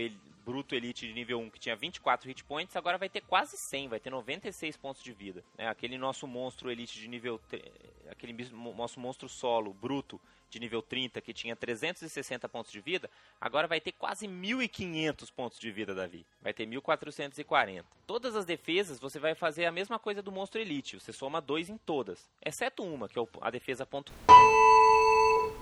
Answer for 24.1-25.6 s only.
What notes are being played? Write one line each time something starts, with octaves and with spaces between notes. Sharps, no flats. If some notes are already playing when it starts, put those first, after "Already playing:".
A4 A5 B5